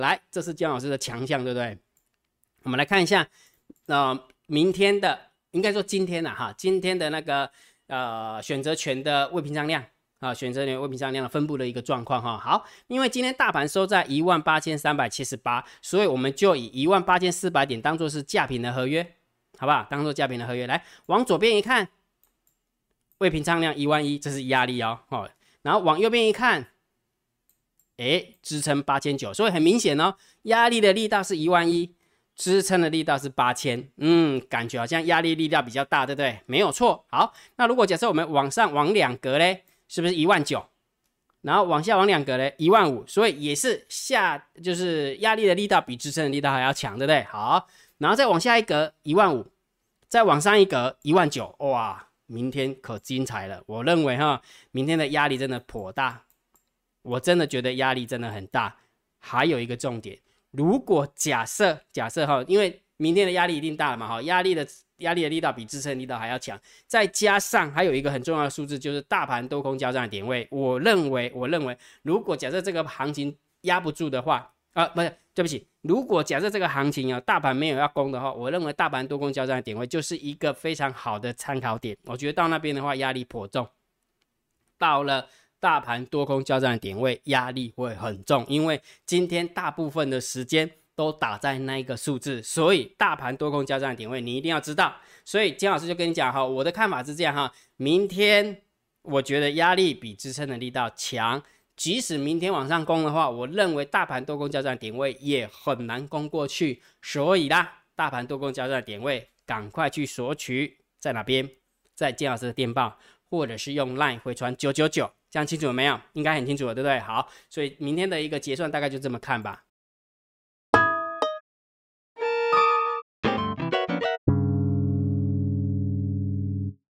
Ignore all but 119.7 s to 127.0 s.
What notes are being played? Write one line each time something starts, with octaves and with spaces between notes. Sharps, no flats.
E4 D#6 G#6
D#5
A#4 A5
D6 D#6
A2 G#3 A#3 C4 C#4 G4
D2 G2 A3 C6
C3 D#3 E3
F#4 A#4 B4 C#5 E5 F#5
F3 A#3 B3 C#4 D4
A#4 B4 D5 E5 F#5
G2 C#3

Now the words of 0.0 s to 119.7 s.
来，这是姜老师的强项，对不对？我们来看一下，那明天的应该说今天的哈，今天的那个呃选择权的未平仓量啊，选择权未平仓量的分布的一个状况哈。好，因为今天大盘收在一万八千三百七十八，所以我们就以一万八千四百点当做是价平的合约，好不好？当做价平的合约来，往左边一看，未平仓量一万一，这是压力哦，哦，然后往右边一看。哎，支撑八千九，所以很明显哦，压力的力道是一万一，支撑的力道是八千，嗯，感觉好像压力力道比较大，对不对？没有错。好，那如果假设我们往上往两格嘞，是不是一万九？然后往下往两格嘞，一万五，所以也是下，就是压力的力道比支撑的力道还要强，对不对？好，然后再往下一格一万五，再往上一格一万九，哇，明天可精彩了。我认为哈，明天的压力真的颇大。我真的觉得压力真的很大。还有一个重点，如果假设假设哈，因为明天的压力一定大了嘛哈，压力的压力的力道比支撑力道还要强，再加上还有一个很重要的数字，就是大盘多空交战的点位。我认为，我认为，如果假设这个行情压不住的话，啊，不是，对不起，如果假设这个行情啊，大盘没有要攻的话，我认为大盘多空交战的点位就是一个非常好的参考点。我觉得到那边的话，压力颇重，到了。大盘多空交战的点位压力会很重，因为今天大部分的时间都打在那一个数字，所以大盘多空交战的点位你一定要知道。所以金老师就跟你讲哈，我的看法是这样哈，明天我觉得压力比支撑的力道强，即使明天往上攻的话，我认为大盘多空交战点位也很难攻过去。所以啦，大盘多空交战的点位赶快去索取，在哪边？在金老师的电报，或者是用 LINE 回传九九九。这样清楚了没有？应该很清楚了，对不对？好，所以明天的一个结算大概就这么看吧。